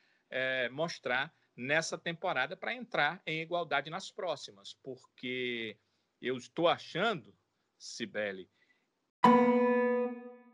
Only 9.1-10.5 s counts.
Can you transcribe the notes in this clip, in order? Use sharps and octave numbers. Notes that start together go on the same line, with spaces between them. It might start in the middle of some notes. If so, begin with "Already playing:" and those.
A#3 B3 B5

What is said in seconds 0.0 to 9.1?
é, mostrar nessa temporada para entrar em igualdade nas próximas, porque eu estou achando, Sibeli,